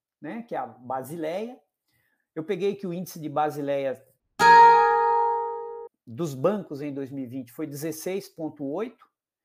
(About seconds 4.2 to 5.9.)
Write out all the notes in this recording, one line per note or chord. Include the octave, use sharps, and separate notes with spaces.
G#4 A#4 G#5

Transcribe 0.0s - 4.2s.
né, que é a Basileia. Eu peguei que o índice de Basileia